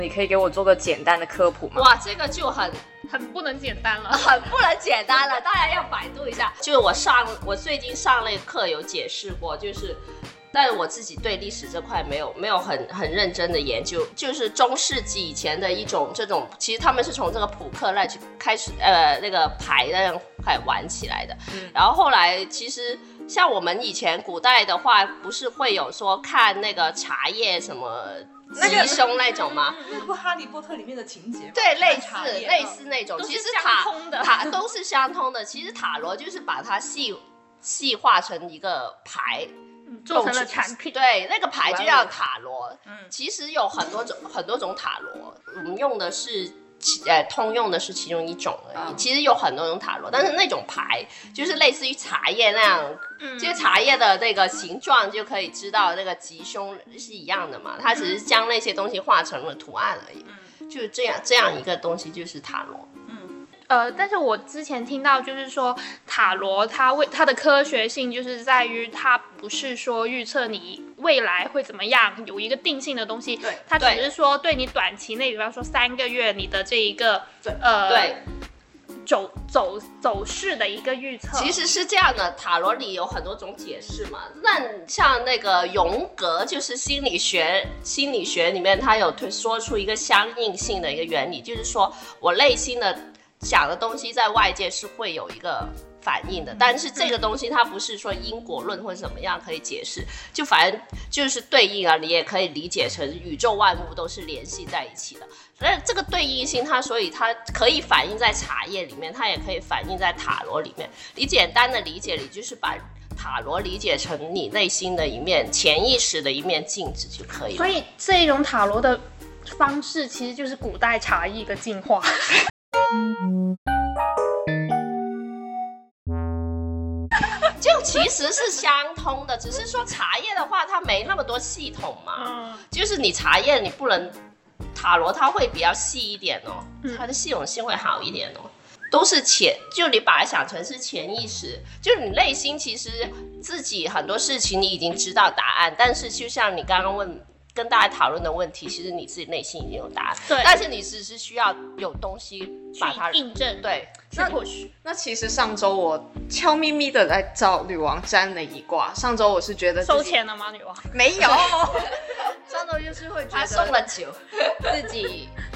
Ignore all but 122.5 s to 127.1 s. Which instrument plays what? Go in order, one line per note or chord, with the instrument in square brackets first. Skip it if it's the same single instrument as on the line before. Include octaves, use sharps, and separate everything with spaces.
[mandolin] A#4 [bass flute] C#5
[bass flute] A3
F#3
[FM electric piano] C2 C#4 G5 F#6
D5 E5 G#5 A#5 D#6
G#4 B4 D5 D#5
D#3 D#4 A6
A#3 G4 F#5
[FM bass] E2